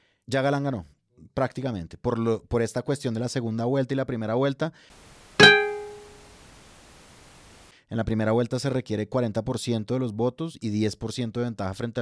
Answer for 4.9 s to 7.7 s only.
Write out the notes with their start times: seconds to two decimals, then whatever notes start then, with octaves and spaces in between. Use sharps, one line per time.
5.40 G#4 G5